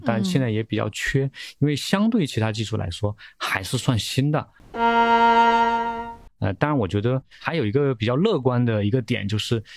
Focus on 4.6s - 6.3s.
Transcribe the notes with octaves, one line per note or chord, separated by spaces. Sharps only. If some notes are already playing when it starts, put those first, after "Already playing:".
A#3 A#5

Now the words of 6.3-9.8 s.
呃，当然，我觉得还有一个比较乐观的一个点，就是